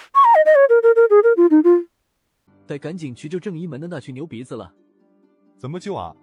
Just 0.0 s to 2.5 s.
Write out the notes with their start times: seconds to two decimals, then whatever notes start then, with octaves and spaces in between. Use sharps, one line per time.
0.15 C#6
0.24 A#5
0.35 D#5
0.46 D#5
0.55 C#5
0.69 A#4
0.83 A#4
0.96 A#4
1.10 G#4
1.23 A#4
1.37 F4
1.50 D#4
1.64 F4